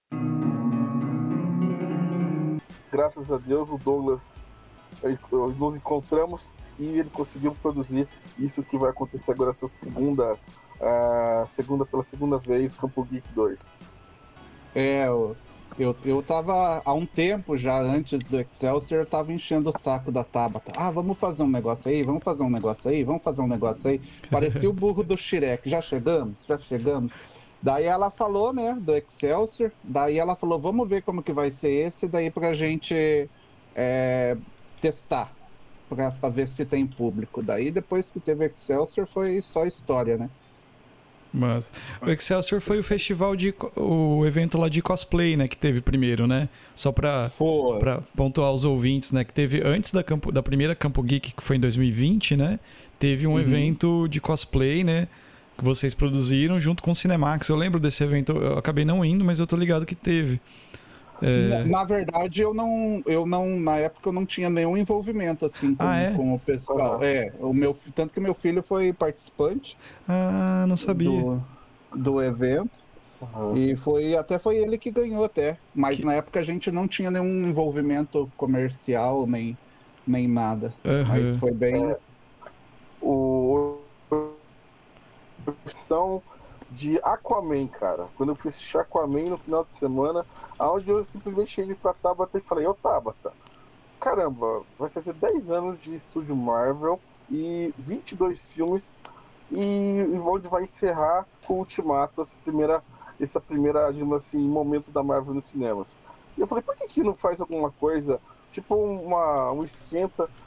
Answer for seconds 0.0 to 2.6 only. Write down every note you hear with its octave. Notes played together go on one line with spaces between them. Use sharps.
B2 D#3
A#2 C#3
A#2 C#3
B2 D#3
C#3 F3
F#3
F3
D#3 F#3
C#3 F3
F3
D#3 F#3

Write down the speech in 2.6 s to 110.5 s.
graças a Deus, o Douglas, nos encontramos e ele conseguiu produzir isso que vai acontecer agora, essa segunda, uh, segunda pela segunda vez, Campo Geek 2. É, eu, eu, eu tava há um tempo já antes do Excelsior, eu tava enchendo o saco da Tabata. Ah, vamos fazer um negócio aí, vamos fazer um negócio aí, vamos fazer um negócio aí. Parecia o burro do Shrek. Já chegamos? Já chegamos. Daí ela falou, né, do Excelsior. Daí ela falou, vamos ver como que vai ser esse, daí pra gente é, testar, pra, pra ver se tem público. Daí depois que teve Excelsior foi só história, né? Mas o Excelsior foi o festival de o evento lá de cosplay, né, que teve primeiro, né? Só para para pontuar os ouvintes, né, que teve antes da campo, da primeira Campo Geek que foi em 2020, né? Teve um uhum. evento de cosplay, né? Que vocês produziram junto com o Cinemax. Eu lembro desse evento, eu acabei não indo, mas eu tô ligado que teve. É... Na, na, verdade, eu não, eu não, na época eu não tinha nenhum envolvimento assim com, ah, é? com o pessoal. É, o meu, tanto que meu filho foi participante. Ah, não sabia. Do, do evento. Uhum. E foi até foi ele que ganhou até, mas que... na época a gente não tinha nenhum envolvimento comercial nem nem nada. Uhum. Mas foi bem é, o são de Aquaman, cara. Quando eu fui assistir Aquaman no final de semana, onde eu simplesmente cheguei pra Tabata e falei, ô Tabata, caramba, vai fazer 10 anos de estúdio Marvel e 22 filmes e, onde vai encerrar com o Ultimato essa primeira, essa primeira, digamos assim, momento da Marvel nos cinemas. E eu falei, por que que não faz alguma coisa, tipo uma, um esquenta